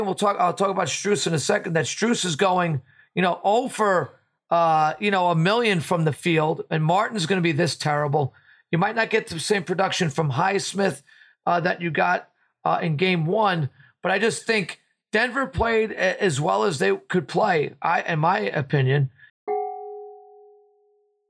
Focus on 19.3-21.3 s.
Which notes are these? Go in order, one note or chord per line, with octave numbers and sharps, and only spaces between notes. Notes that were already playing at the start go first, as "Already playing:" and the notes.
G#4 F#5 G5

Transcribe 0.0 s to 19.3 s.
We'll talk. I'll talk about Strus in a second. That Strus is going, you know, over, uh, you know, a million from the field, and Martin's going to be this terrible. You might not get the same production from Highsmith uh, that you got uh, in Game One, but I just think Denver played a- as well as they could play. I, in my opinion,